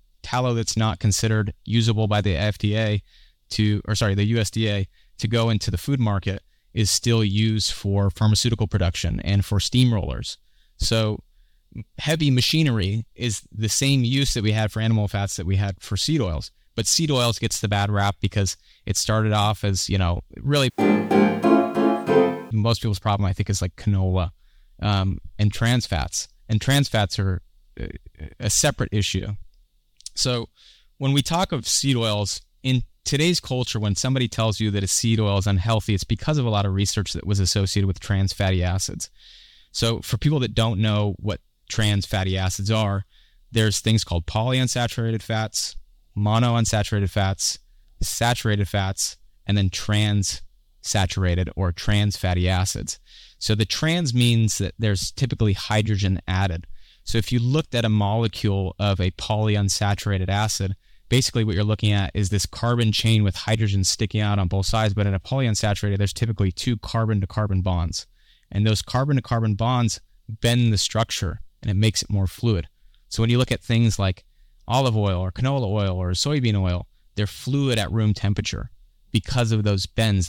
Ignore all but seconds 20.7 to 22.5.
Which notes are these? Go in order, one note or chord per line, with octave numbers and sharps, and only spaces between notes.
G#2 F3 A#3 D4 G4
G#2 F3 A#3 D4 G4
E3 A3 C#4 F4
E3 A3 C#4 F4
D#3 G3 C4 F4 A4